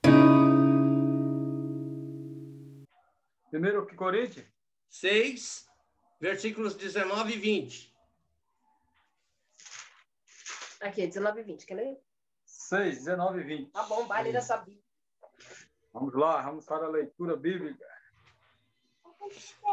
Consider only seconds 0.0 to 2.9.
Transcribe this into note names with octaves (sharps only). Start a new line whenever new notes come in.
C#3 D#4 E4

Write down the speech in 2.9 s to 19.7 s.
Primeiro que Coríntios? 6, versículos 19 e 20. Aqui, 19 e 20. Quer ler? 6, 19 e 20. Tá bom, da sua Bíblia. Vamos lá, vamos para a leitura bíblica.